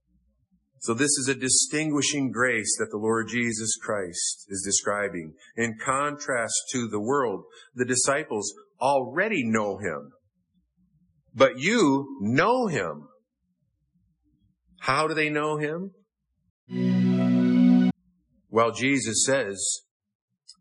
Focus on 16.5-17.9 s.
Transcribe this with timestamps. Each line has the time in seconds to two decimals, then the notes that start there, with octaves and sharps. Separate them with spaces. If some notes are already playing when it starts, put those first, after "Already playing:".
16.67 B2 F#3 B3 B5
16.99 E5
17.30 F#5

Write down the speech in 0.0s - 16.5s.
So this is a distinguishing grace that the Lord Jesus Christ is describing. In contrast to the world, the disciples already know Him. But you know Him. How do they know Him?